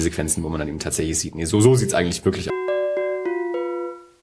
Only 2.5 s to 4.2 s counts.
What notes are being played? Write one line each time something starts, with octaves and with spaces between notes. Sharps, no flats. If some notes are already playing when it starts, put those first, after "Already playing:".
Already playing: F#4
D5
F#4
F4
B4